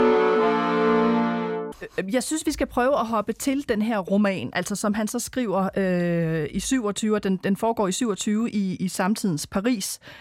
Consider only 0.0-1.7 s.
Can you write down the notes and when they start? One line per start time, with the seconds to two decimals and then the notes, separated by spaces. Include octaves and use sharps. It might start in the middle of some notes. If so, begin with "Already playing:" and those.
Already playing: F#3 B3 D4 A4
0.40 F3 A#3 D4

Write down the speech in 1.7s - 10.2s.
Øh, jeg synes, vi skal prøve at hoppe til den her roman, altså som han så skriver øh, i 27, den, den foregår i 27 i, i samtidens Paris